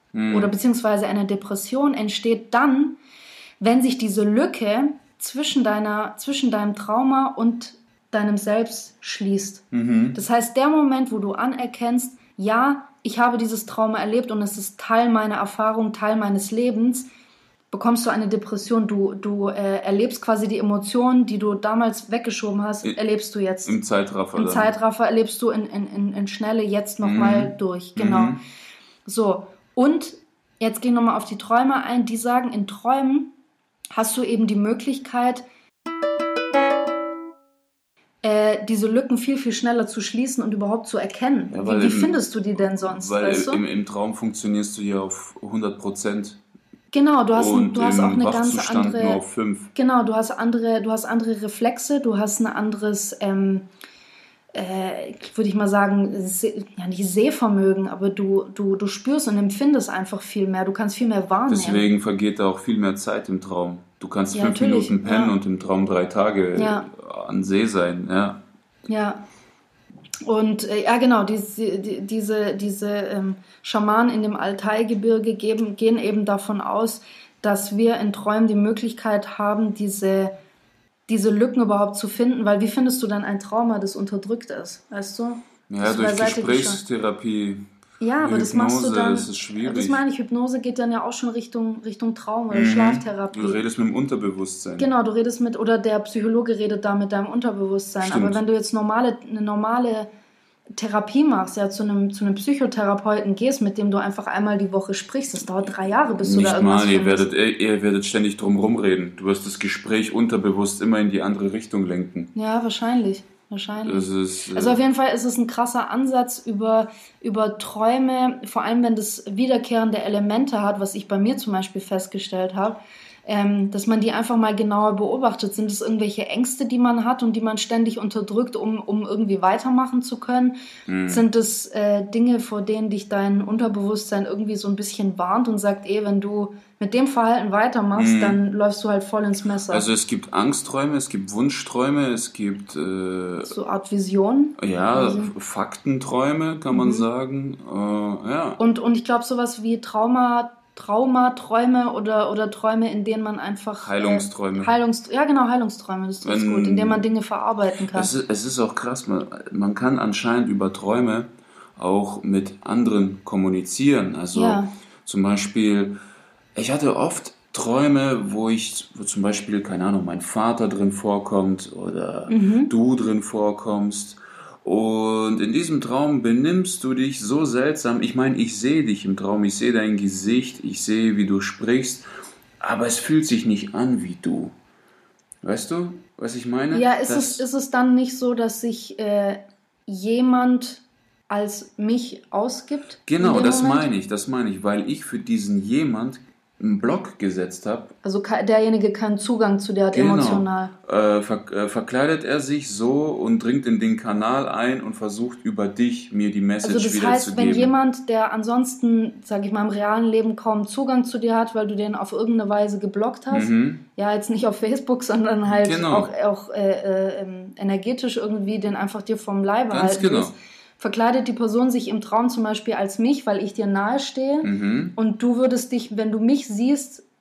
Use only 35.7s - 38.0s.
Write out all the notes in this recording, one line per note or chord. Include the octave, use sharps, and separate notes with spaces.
E4
D5
E4
B4
C#4 E4
D5
E4